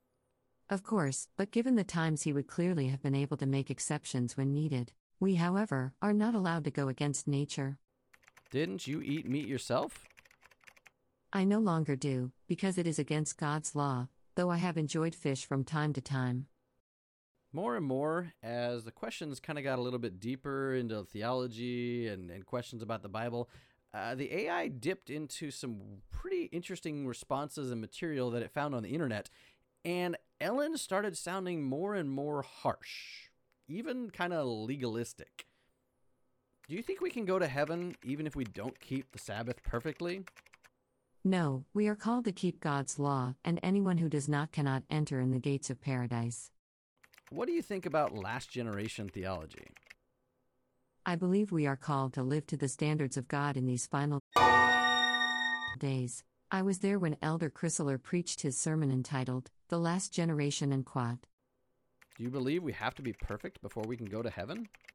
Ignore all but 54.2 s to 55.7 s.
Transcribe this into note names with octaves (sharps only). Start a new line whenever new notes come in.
B3 A5 D6 A#6